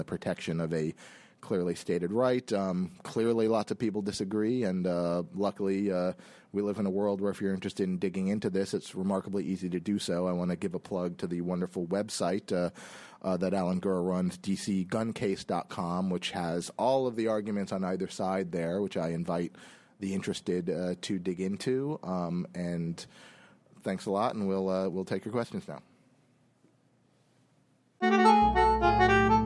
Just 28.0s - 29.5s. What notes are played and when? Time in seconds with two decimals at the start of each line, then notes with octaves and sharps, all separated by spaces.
28.02 A3 F#4
28.10 G4
28.18 F#4
28.25 A4
28.28 G#4
28.42 B1
28.55 F#4 A4
28.82 A2 F4 G#4
28.99 F#4
29.08 G4
29.22 A2
29.29 A4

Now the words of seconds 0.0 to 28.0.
protection of a clearly stated right. Um, clearly, lots of people disagree, and uh, luckily, uh, we live in a world where if you're interested in digging into this, it's remarkably easy to do so. I want to give a plug to the wonderful website uh, uh that Alan Gura runs, dcguncase.com, which has all of the arguments on either side there, which I invite the interested uh, to dig into. Um, and thanks a lot, and we'll uh, we'll take your questions now.